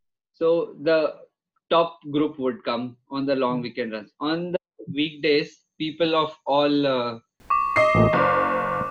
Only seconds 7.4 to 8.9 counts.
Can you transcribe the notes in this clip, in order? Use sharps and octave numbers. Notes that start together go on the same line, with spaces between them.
C#6 D6
D#5 C7
A1 A#2 A3
F#1 B4 C5 D5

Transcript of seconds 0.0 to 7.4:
so the top group would come on the long weekend runs. On the weekdays, people of all, uh,